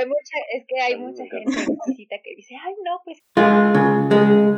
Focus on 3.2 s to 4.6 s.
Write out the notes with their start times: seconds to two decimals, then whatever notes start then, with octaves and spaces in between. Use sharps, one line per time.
3.37 G#3 F4
3.74 C#3
4.11 G#3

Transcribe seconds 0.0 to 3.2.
hay mucha, es que hay mucha gente visita que dice, ay, no, pues